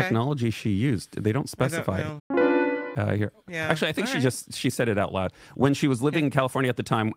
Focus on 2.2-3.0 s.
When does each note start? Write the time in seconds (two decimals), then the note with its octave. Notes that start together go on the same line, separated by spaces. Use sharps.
2.30 C#4
2.34 F4
2.37 B4
2.41 D4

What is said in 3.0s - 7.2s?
uh, here. Yeah, Actually, I think all she right. just she said it out loud when she was living in California at the time.